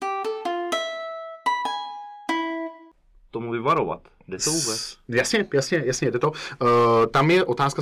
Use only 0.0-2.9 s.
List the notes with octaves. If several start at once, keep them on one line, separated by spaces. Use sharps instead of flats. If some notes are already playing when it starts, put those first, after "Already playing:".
G4
A4
F4
E5
B5
G#5
E4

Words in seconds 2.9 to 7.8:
tomu vyvarovat. Jde to vůbec? Jasně, jasně, jasně, jde to. Uh, tam je otázka